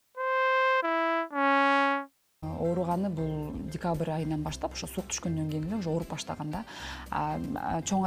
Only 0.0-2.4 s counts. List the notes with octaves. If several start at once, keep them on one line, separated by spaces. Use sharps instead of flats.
C5
E4
C#4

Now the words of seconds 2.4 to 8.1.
ооруганы бул декабрь айынан баштап ошо суук түшкөндөн кийин эле уже ооруп баштаган да чоң